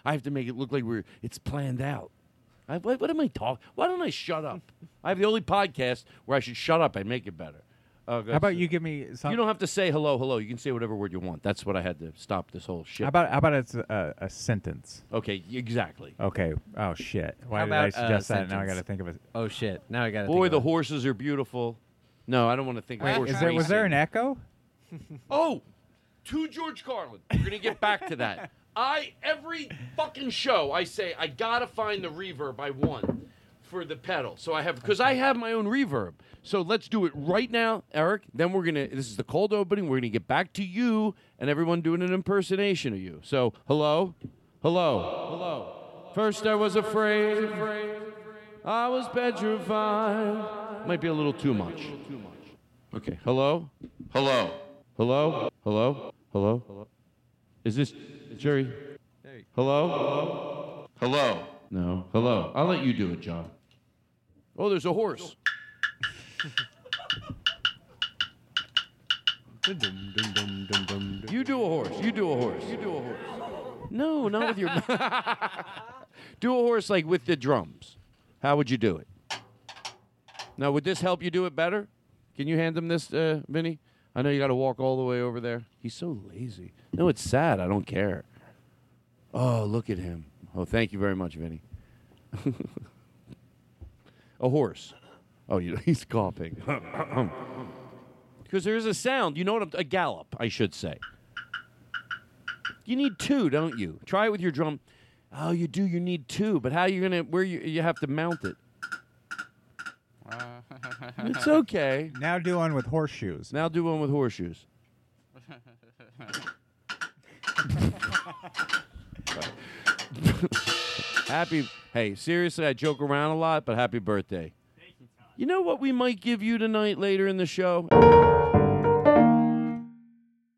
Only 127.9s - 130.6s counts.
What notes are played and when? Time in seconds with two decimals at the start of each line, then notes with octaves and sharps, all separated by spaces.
127.91 F1 D#2 D3 A#4
128.02 A#4
128.12 A#4
128.22 A#4
128.54 G#1 G2 D3
128.84 A#4
129.05 D4
129.16 D#3 A#3